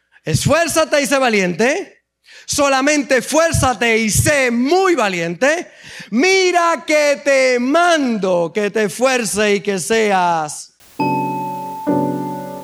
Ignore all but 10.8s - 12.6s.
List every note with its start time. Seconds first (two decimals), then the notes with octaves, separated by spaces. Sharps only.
10.99 C#3 F#3 B3 D4 A5
11.87 C#3 F#3 B3 D4